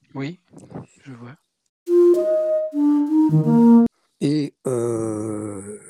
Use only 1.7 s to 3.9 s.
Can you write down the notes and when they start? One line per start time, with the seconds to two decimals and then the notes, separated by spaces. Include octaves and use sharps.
1.88 F4
2.16 D#5
2.74 D4
3.08 D#4
3.30 D#3
3.45 A#3